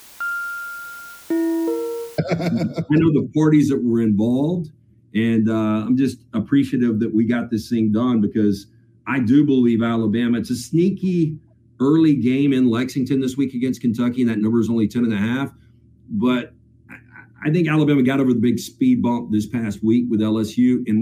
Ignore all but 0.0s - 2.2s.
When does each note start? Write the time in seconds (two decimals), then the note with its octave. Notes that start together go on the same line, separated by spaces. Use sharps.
0.20 F6
1.30 E4
1.67 A#4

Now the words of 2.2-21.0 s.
I know the parties that were involved, and uh, I'm just appreciative that we got this thing done because I do believe Alabama. It's a sneaky early game in Lexington this week against Kentucky, and that number is only 10 and a half. But I, think Alabama got over the big speed bump this past week with LSU, and